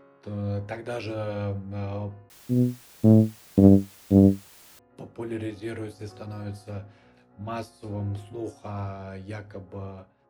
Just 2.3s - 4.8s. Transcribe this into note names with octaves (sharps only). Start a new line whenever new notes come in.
B2
A2
G2
G2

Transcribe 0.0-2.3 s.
Тогда же